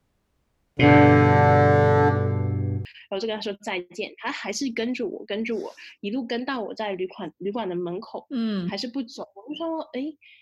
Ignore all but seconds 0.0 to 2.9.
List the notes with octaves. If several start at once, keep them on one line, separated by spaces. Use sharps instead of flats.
G2 B2 D3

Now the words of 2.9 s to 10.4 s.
然后就跟他说再见。他还是跟着我，跟着我一路跟到我在旅馆旅馆的门口，嗯，还是不走。我就说，哎。